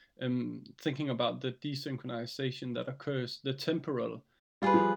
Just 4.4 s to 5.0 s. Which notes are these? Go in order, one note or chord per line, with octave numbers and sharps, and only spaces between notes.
G3 F4 G#4 B4
F3